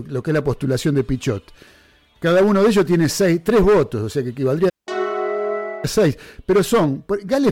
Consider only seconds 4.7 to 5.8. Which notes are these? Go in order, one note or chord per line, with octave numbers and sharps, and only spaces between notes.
G#3 F#4 E5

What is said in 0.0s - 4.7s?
lo que es la postulación de Pichot. Cada uno de ellos tiene seis, tres votos, o sea que equivaldría